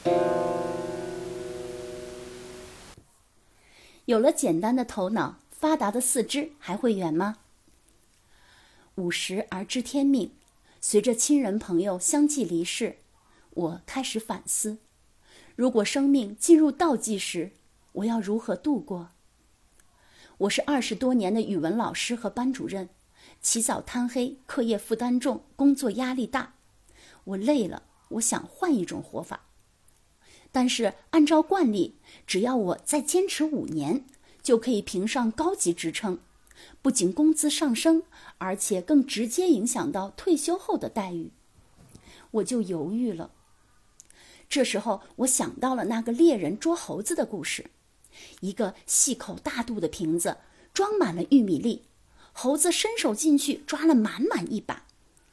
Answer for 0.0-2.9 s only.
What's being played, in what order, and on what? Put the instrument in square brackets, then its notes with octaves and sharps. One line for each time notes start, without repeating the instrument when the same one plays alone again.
[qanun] B2 E3 F3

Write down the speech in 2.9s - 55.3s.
有了简单的头脑，发达的四肢，还会远吗？五十而知天命，随着亲人朋友相继离世。我开始反思：如果生命进入倒计时，我要如何度过？我是二十多年的语文老师和班主任，起早贪黑，课业负担重，工作压力大，我累了。我想换一种活法，但是按照惯例，只要我再坚持五年，就可以评上高级职称，不仅工资上升，而且更直接影响到退休后的待遇。我就犹豫了。这时候，我想到了那个猎人捉猴子的故事：一个细口大肚的瓶子装满了玉米粒，猴子伸手进去抓了满满一把，